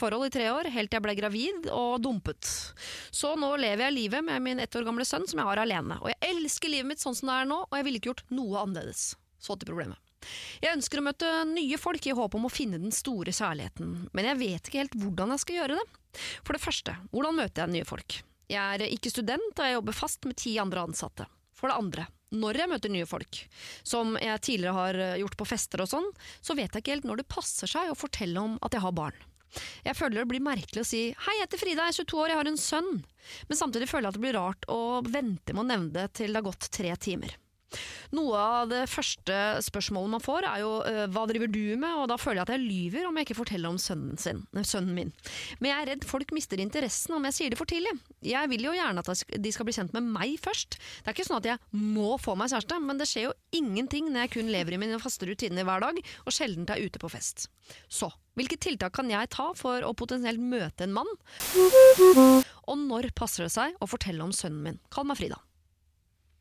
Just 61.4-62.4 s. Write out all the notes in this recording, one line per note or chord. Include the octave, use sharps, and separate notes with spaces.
F#4
C5
F#4
C4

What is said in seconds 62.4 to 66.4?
og når passer det seg å fortelle om sønnen min? Kall meg Frida.